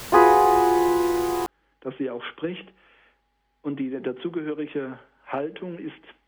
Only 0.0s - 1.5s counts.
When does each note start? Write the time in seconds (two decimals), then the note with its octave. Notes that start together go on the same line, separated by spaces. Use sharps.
0.12 F4 F#4 G#4 B4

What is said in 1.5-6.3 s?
das sie auch spricht und die dazugehörige Haltung ist